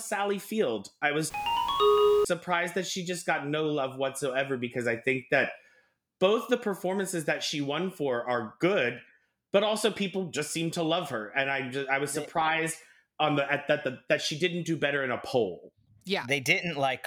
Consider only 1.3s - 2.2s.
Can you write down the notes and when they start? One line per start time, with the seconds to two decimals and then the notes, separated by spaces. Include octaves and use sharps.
1.34 G#5
1.46 A#5
1.57 B5
1.68 C#6
1.80 G#4 D#6
1.98 G#4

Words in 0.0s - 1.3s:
Sally Field. I was